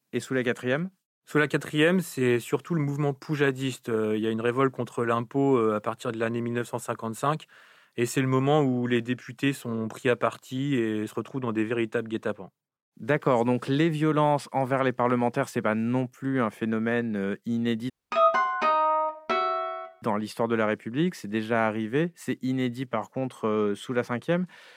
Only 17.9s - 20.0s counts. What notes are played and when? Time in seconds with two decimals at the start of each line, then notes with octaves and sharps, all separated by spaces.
18.12 E5 D#6
18.34 F#5 C6
18.62 D#4 D#5 A#5
19.30 F#4 E5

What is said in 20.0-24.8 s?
dans l'histoire de la République, c'est déjà arrivé, c'est inédit par contre euh, sous la cinquième.